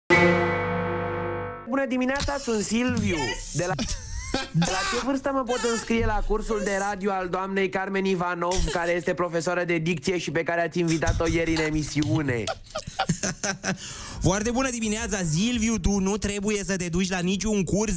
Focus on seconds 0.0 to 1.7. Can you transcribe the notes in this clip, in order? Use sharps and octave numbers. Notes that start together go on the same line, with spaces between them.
G1 F3 B6 C#7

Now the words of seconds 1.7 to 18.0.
bună dimineața, sunt Silviu. Yes! De la... De la ce vârstă mă pot înscrie la cursul de radio al doamnei Carmen Ivanov, care este profesoară de dicție și pe care ați invitat-o ieri în emisiune? Foarte bună dimineața, Silviu, tu nu trebuie să te duci la niciun curs